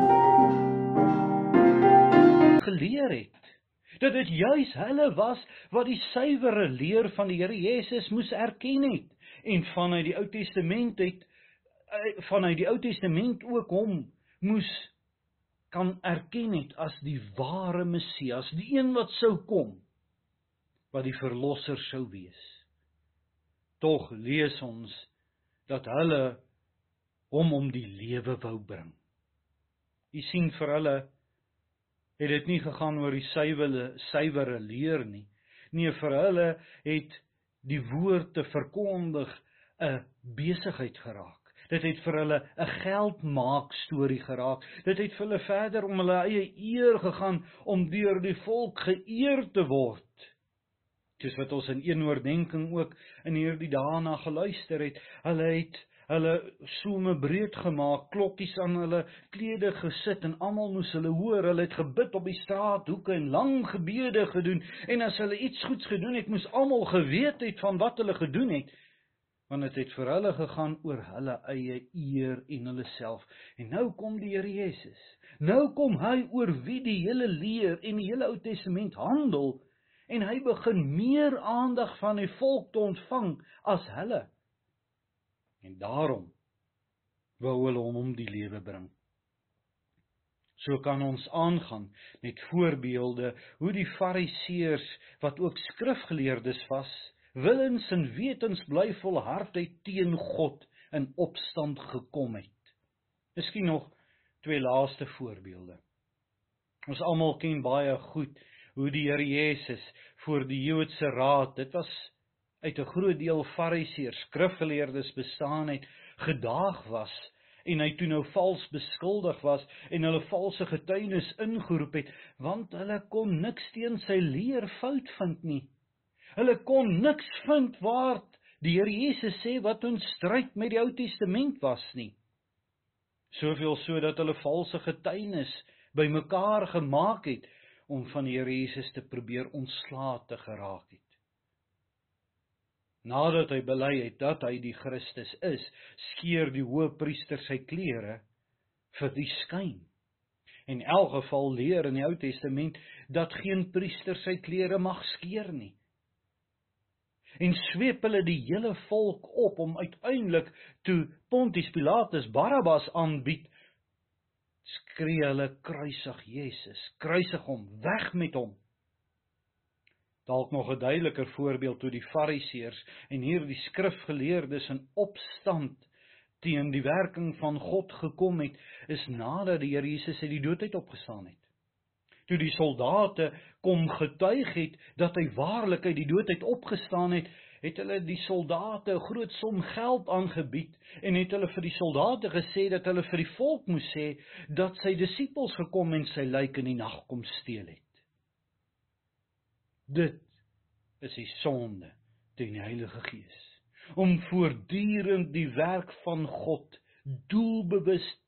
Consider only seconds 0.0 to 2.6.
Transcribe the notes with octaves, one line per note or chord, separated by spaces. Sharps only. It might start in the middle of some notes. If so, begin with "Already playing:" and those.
Already playing: C3 F3 C4 G4
A#4
G4
C3 G3 A#3
D#3 G3 A#3
C3 F3 A#3 F4
G4
C3 D#3 A#3 F4
D#4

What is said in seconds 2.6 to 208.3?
geleer het. Dat dit juis hulle was wat die suiwere leer van die Here Jesus moes erken het en vanuit die Ou Testament het eh, vanuit die Ou Testament ook hom moes kan erken het as die ware Messias, die een wat sou kom wat die verlosser sou wees. Tog lees ons dat hulle hom om die lewe wou bring. U sien vir hulle het dit nie gegaan oor die suiwere suiwere leer nie. Nee, vir hulle het die woord te verkondig 'n besigheid geraak. Dit het vir hulle 'n geldmaak storie geraak. Dit het vir hulle verder om hulle eie eer gegaan om deur die volk geëer te word soos wat ons in een oordenking ook in hierdie dae na geluister het. Hulle het hulle soeme breed gemaak, klokkies aan hulle klede gesit en almal moes hulle hoor. Hulle het gebid op die straathoeke en lang gebede gedoen en as hulle iets goeds gedoen het, moes almal geweet het van wat hulle gedoen het want dit het vir hulle gegaan oor hulle eie eer en hulle self. En nou kom die Here Jesus. Nou kom hy oor wie die hele leer en die hele Ou Testament handel en hy begin meer aandag van die volk te ontvang as hulle. En daarom wou hulle hom om die lewe bring. So kan ons aangaan met voorbeelde hoe die fariseërs wat ook skrifgeleerdes was willens en wetens bly volhardheid teen God in opstand gekom het. Miskien nog twee laaste voorbeelde. Ons almal ken baie goed hoe die Here Jesus voor die Joodse raad, dit was uit 'n groot deel Fariseërs, skrifgeleerdes bestaan het, gedaag was en hy toe nou vals beskuldig was en hulle valse getuienis ingeroep het want hulle kon niks teen sy leer fout vind nie. Hulle kon niks vind waar die Here Jesus sê wat ons stryd met die Ou Testament was nie. Soveel so dat hulle valse getuienis bymekaar gemaak het om van die Here Jesus te probeer ontslae te geraak het. Nadat hy bely het dat hy die Christus is, skeer die hoëpriester sy klere vir die skyn. In elk geval leer in die Ou Testament dat geen priester sy klere mag skeer nie. En sweep hulle die hele volk op om uiteindelik toe Pontius Pilatus Barabbas aanbied, skree hulle kruisig Jesus, kruisig hom, weg met hom. Dalk nog 'n duideliker voorbeeld toe die Fariseërs en hierdie skrifgeleerdes in opstand teen die werking van God gekom het, is nadat die Here Jesus uit die dood uit opgestaan het. Toe die soldate kom getuig het dat hy waarlik uit die dood uit opgestaan het, het hulle die soldate 'n groot som geld aangebied en het hulle vir die soldate gesê dat hulle vir die volk moes sê dat sy disippels gekom en sy lijk in die nag kom steel het. Dit is die sonde teen die Heilige Gees. Om voortdurend die werk van God doelbewus